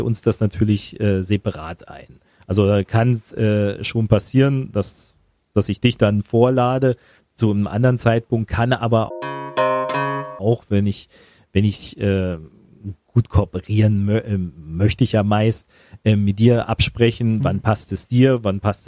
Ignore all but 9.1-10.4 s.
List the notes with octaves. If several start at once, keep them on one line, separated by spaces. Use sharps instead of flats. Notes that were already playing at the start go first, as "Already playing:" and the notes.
Already playing: F4 C5 D#5 A#5
C#3
C3 C5 D#5 A#5
C3
C#3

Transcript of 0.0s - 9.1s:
uns das natürlich äh, separat ein. Also da kann äh, schon passieren, dass, dass ich dich dann vorlade zu einem anderen Zeitpunkt, kann aber